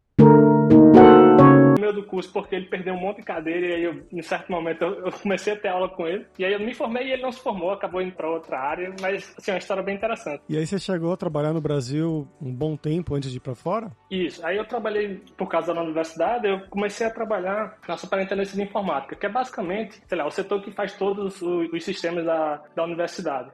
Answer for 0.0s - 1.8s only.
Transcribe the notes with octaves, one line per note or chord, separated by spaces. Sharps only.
D3 A3 A#4
A#3 D#4 A#4
A#3 F#4 A4 C5 F#5
C#3 C#4 C#5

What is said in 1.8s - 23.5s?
meio do curso porque ele perdeu um monte de cadeira e aí eu, em certo momento eu, eu, comecei a ter aula com ele. E aí eu me formei e ele não se formou, acabou indo para outra área, mas assim, é uma história bem interessante. E aí você chegou a trabalhar no Brasil um bom tempo antes de ir para fora? Isso. Aí eu trabalhei por causa da universidade, eu comecei a trabalhar na Superintendência de Informática, que é basicamente, sei lá, o setor que faz todos os, os sistemas da, da universidade.